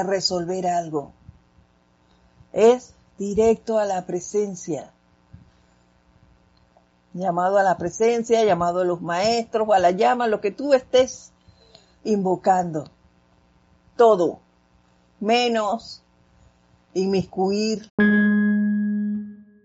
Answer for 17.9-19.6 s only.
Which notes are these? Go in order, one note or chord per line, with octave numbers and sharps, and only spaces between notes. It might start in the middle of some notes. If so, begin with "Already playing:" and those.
G#3 G#6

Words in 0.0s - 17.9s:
resolver algo. Es directo a la presencia. Llamado a la presencia, llamado a los maestros, o a la llama, lo que tú estés invocando. Todo, menos inmiscuir